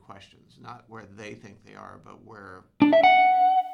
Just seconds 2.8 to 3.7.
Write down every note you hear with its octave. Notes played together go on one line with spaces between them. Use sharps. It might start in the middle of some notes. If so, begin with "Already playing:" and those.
D4
E5
F#5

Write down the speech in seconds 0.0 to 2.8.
questions, not where they think they are, but where